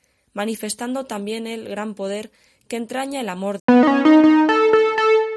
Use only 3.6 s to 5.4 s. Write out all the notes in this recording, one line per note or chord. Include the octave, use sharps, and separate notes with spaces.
B3
D#4
C#4
D#4
D#4
A4
A4
A4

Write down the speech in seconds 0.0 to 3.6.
manifestando también el gran poder que entraña el amor